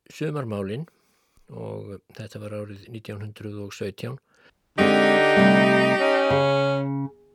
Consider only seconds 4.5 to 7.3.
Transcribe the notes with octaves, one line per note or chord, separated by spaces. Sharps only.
D3 G#3 C4 D#4 G4
C3 G3 A3
C#4
C#3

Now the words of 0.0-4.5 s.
sömarmálinn og þetta var árið 1917